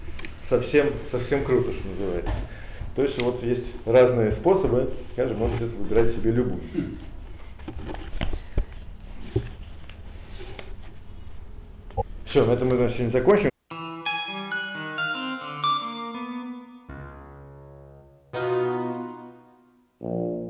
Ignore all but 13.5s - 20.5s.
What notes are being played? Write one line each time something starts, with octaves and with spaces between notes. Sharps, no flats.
E3
G#5
G3
F#6
D#3
F5
C4
D3
D6
A#3
B3
C#2
B2 B3 D#4 F4 F#4
A#1